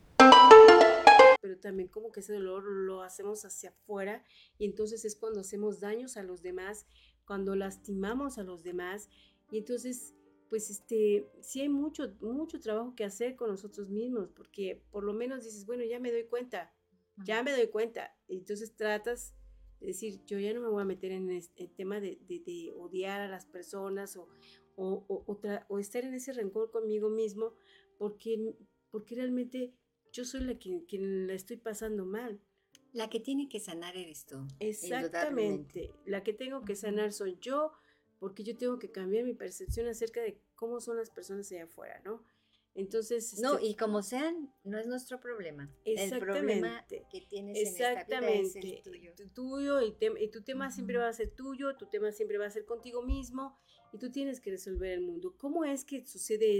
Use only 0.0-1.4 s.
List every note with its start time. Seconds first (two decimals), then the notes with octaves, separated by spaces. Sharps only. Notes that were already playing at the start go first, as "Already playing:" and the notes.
0.20 C4
0.32 B5
0.51 A4
0.68 F4
0.81 E5
1.07 G#5
1.19 C5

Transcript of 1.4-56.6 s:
pero también como que ese dolor lo hacemos hacia afuera y entonces es cuando hacemos daños a los demás, cuando lastimamos a los demás. Y entonces pues este sí hay mucho mucho trabajo que hacer con nosotros mismos porque por lo menos dices, bueno, ya me doy cuenta, ya me doy cuenta, y entonces tratas de decir, yo ya no me voy a meter en el tema de, de, odiar a las personas o, o, o, o, estar en ese rencor conmigo mismo, porque, porque realmente yo soy la que, quien la estoy pasando mal. La que tiene que sanar eres tú. Exactamente. La que tengo que sanar soy yo, porque yo tengo que cambiar mi percepción acerca de cómo son las personas allá afuera, ¿no? Entonces. No, este y como sean, no es nuestro problema. Exactamente. El problema que tienes exactamente, en esta vida es el tuyo. Tu, tuyo y, y, tu tema siempre va a ser tuyo, tu tema siempre va a ser contigo mismo y tú tienes que resolver el mundo. ¿Cómo es que sucede